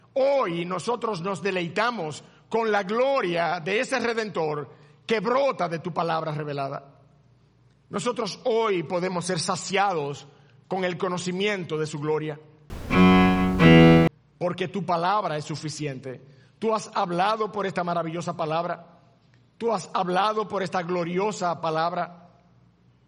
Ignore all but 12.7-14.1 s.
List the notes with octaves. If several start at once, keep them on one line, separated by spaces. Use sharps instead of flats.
F#2 F#3
E2 E3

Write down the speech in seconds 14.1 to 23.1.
porque tu palabra es suficiente. Tú has hablado por esta maravillosa palabra. Tú has hablado por esta gloriosa palabra.